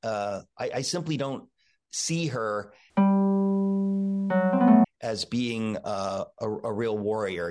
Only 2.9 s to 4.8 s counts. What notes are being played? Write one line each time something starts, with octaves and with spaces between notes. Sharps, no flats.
G3
F#3
C4
B3
A3